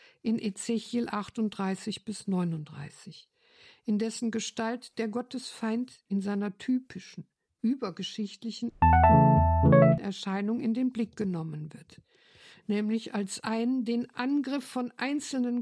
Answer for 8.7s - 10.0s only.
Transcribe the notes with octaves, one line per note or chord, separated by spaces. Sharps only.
E2 A5
F#5
E5 A5
C#3 E3 A3
E2
C#3 E3 A3
C#5
E5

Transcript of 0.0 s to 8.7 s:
in Ezechiel 38 bis 39, in dessen Gestalt der Gottesfeind in seiner typischen, übergeschichtlichen